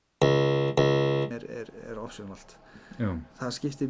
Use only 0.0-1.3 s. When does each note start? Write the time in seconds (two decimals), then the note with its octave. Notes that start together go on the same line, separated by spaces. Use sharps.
0.22 C#2
0.78 C#2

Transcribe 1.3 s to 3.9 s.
er, er, er optionalt já, það skiptir